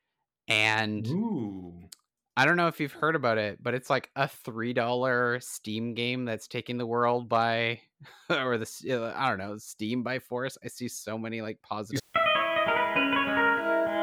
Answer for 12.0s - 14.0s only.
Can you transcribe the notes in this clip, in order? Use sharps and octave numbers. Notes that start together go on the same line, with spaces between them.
E5
D#5
E4 C#5
D#5
G#3 A#4
B4
C#4 B4
B4
C#5
G#3
A#4
E4
G#3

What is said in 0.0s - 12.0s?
and Ooh. I don't know if you've heard about it, but it's like a three dollar Steam game that's taking the world by, or the uh, I don't know Steam by force. I see so many like You positive.